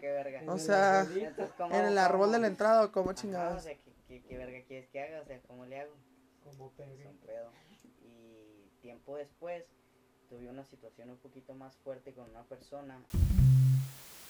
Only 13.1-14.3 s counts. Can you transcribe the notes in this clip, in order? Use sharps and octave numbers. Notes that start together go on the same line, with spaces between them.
F2
D3
F#3
C3